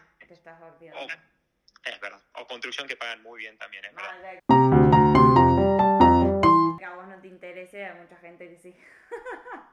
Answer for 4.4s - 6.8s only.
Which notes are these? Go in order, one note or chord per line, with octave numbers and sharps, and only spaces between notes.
C3 A#5
D2
D2 A#5
C3 C6
F2 A#5
G3
G3 A5
F2 A#5
G3
E3 C6